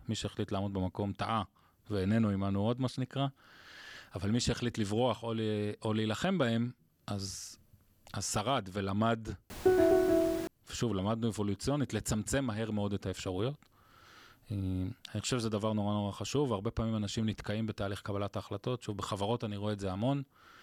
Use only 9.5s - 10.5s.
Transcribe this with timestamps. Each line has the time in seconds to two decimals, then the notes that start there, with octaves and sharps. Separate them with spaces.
9.65 F#4
9.78 E4
9.91 F#4
10.08 E4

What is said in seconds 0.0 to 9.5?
מי שהחליט לעמוד במקום טעה, ואיננו עמנו עוד, מה שנקרא. אבל מי שהחליט לברוח או, ל... או להילחם בהם, אז, אז שרד ולמד,